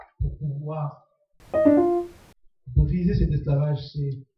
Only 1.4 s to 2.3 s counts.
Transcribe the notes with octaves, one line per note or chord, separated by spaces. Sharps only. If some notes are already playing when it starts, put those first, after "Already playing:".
D#5
D4
F4